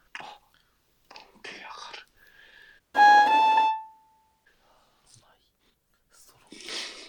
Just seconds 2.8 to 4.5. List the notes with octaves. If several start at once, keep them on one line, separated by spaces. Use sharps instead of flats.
G#5
A5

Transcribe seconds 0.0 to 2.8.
手上がる。